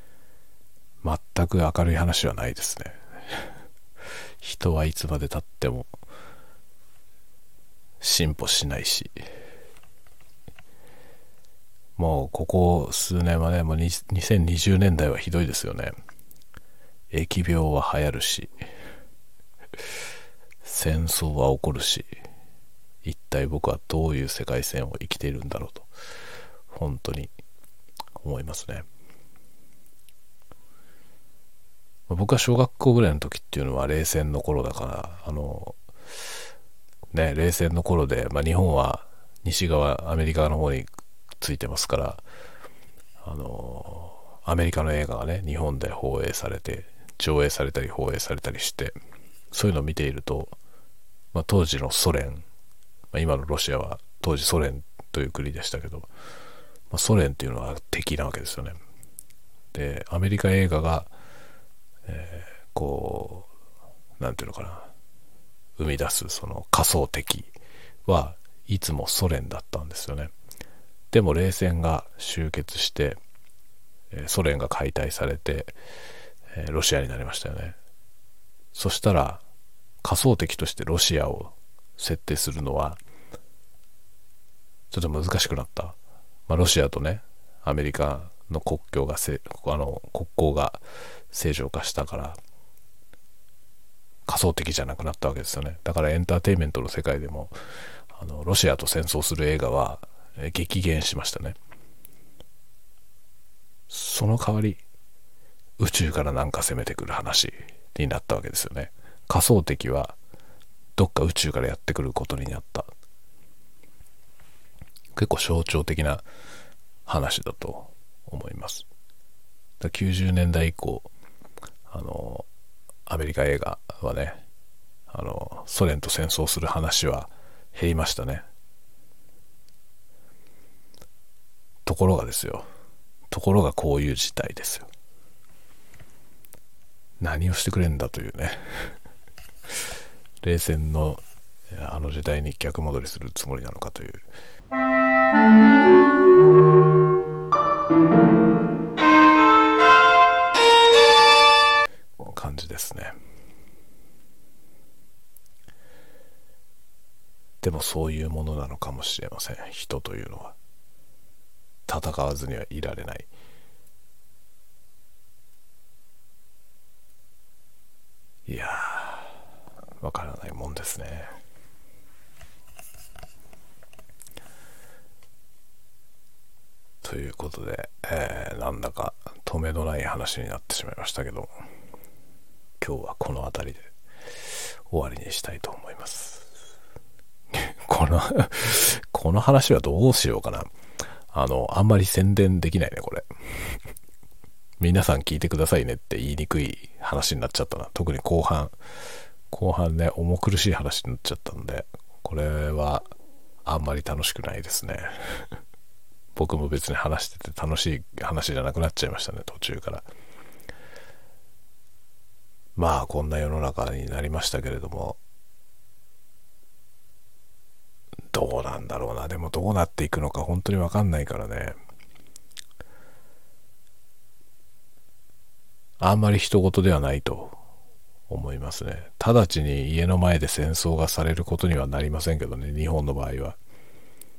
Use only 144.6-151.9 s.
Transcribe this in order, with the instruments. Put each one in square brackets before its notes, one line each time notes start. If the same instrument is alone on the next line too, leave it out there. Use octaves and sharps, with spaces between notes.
[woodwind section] C4 E5
[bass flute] A3 [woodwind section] D4
[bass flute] C#4
F#4
[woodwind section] D#3
[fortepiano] D5 D6
E3 D4 E4
C#3 E3 F3 A3 A#3
[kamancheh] D#4 C5
A4
C5 F5
[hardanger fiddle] A#4
D5 A5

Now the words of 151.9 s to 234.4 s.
感じですね。でもそういうものなのかもしれません。人というのは戦わずにはいられない。いやわからないもんですね。ということで、えー、なんだか止めのない話になってしまいましたけど今日はこの辺りで終わりにしたいと思います。このこの話はどうしようかな。あのあんまり宣伝できないねこれ。皆さん聞いてくださいねって言いにくい話になっちゃったな。特に後半。後半ね、重苦しい話になっちゃったんで、これはあんまり楽しくないですね。僕も別に話してて楽しい話じゃなくなっちゃいましたね、途中から。まあ、こんな世の中になりましたけれども、どうなんだろうな。でもどうなっていくのか本当にわかんないからね。あんまり人事ではないと思いますね。直ちに家の前で戦争がされることにはなりませんけどね、日本の場合は。